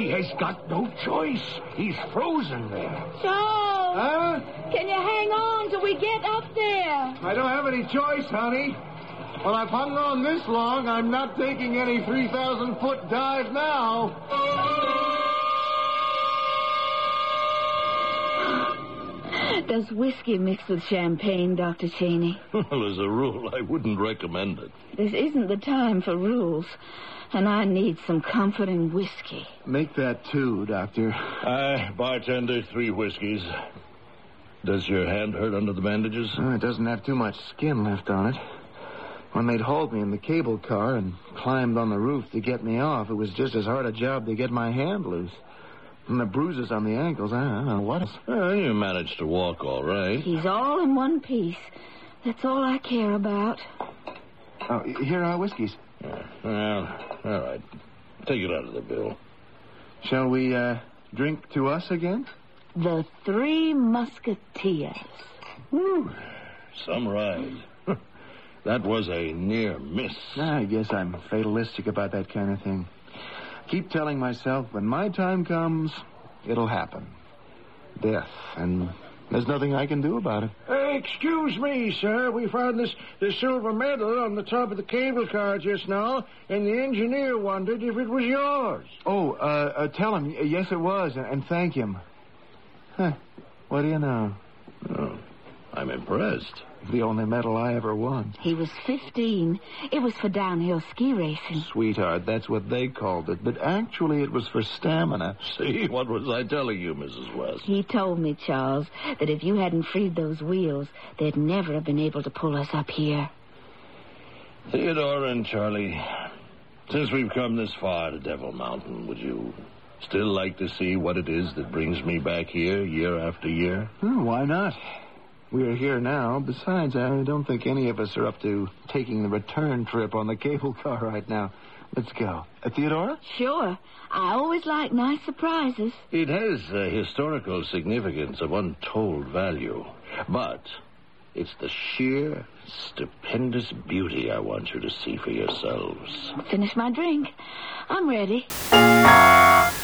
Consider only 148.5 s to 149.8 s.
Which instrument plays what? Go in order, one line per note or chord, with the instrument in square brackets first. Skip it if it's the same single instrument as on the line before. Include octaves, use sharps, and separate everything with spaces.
[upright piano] A#2 G#4 F7 [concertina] F5
[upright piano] F2 A#5 G#6 [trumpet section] E5 F#5 C#6